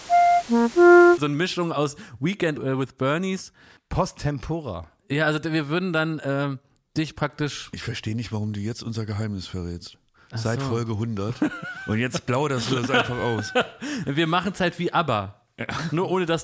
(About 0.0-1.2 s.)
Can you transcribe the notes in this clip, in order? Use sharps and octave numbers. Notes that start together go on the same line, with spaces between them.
F5
A#3
F4